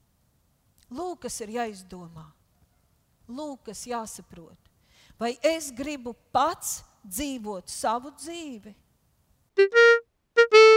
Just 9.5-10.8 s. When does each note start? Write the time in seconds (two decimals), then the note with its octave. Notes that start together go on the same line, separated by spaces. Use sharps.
9.58 G4
9.74 A#4
10.37 A#4
10.53 A4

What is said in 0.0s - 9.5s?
Lūk, kas ir jāizdomā. Lūk, kas jāsaprot. Vai es gribu pats dzīvot savu dzīvi,